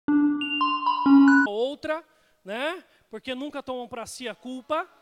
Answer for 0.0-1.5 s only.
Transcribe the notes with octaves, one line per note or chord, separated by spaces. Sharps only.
D4
F7
C6
B5
C#4
F#6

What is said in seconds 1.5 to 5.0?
outra, né? Porque nunca tomam para si a culpa.